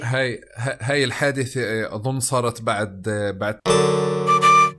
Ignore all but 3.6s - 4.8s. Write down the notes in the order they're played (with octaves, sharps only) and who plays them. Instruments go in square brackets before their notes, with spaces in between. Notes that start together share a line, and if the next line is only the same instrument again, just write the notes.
[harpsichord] F#2 D3 A5
[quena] D6
D6